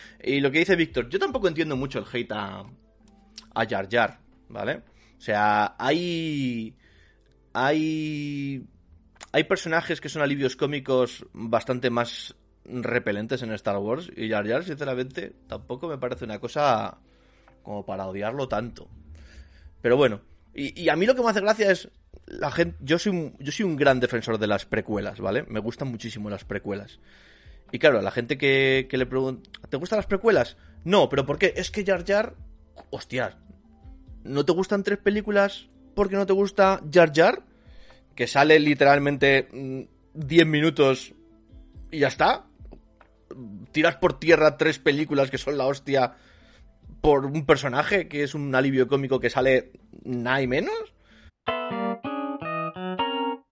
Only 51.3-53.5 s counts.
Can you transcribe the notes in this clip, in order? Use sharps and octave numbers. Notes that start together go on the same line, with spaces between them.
B3 A4 B4 E5 C6
G3 A#3 D5 F5
C#4 D4 G#4
E3 D#5
F#3
C4 C#4 A#4 C#5 A#5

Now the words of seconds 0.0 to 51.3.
Y lo que dice Víctor, yo tampoco entiendo mucho el hate a, a Jar Jar, ¿vale? O sea, hay. Hay. Hay personajes que son alivios cómicos bastante más repelentes en Star Wars. Y Jar Jar, sinceramente, tampoco me parece una cosa como para odiarlo tanto. Pero bueno, y, a mí lo que me hace gracia es la gente. Yo soy, un, yo soy un gran defensor de las precuelas, ¿vale? Me gustan muchísimo las precuelas. Y claro, la gente que, que le pregunta, ¿te gustan las precuelas? No, pero ¿por qué? Es que Jar Jar, hostias, ¿no te gustan tres películas porque no te gusta Jar Jar? Que sale literalmente 10 mm, minutos y ya está tiras por tierra tres películas que son la hostia por un personaje que es un alivio cómico que sale nada y menos.